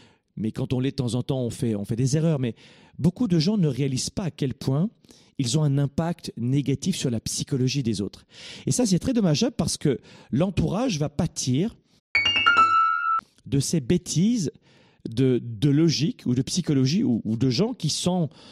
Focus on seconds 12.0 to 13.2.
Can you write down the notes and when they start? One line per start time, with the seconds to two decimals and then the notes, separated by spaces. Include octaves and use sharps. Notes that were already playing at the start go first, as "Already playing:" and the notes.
12.15 C#7
12.25 F7
12.36 E7
12.46 F6
12.57 E6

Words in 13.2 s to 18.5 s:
de ces bêtises de, logique ou de psychologie ou, de gens qui, sont,